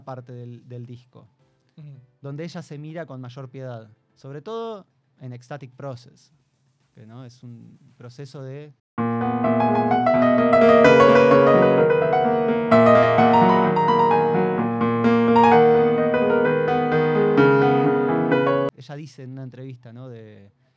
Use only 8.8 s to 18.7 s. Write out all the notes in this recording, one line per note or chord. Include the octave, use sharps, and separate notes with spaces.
A#2
B3
A#2 E5
G#5
G#3
G#5
B2 F#5
E5
B2
D#5
A#3 D#5
E5
A#3
D#5
C#3 B4
C#5
A#3
B4
C#3 C#5
D#5
F#3
B4
D#3 A#4
B4
D#3 E5
F#5
A#3
A#3
A#2 E5
D#5
A#3
D#5
A#2 F#5
A#5
F#3
B5
D#3
A#5
A#3 B5
A#5
D#3 G#5
F#3
A#2
A#2
A#3
A#3
A#5
G#5
D#3 F#5
B3
D#3 D#5
B4
G#3
A#4
D#3 B4
B3
D#3
G#3
C#3
B3
C#3
E3
C#3 B4
C#5